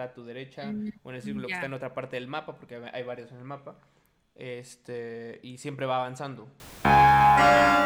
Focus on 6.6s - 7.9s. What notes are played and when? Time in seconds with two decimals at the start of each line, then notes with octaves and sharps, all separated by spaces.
6.85 C#2 G#5
7.37 G3 C#4 D4 F5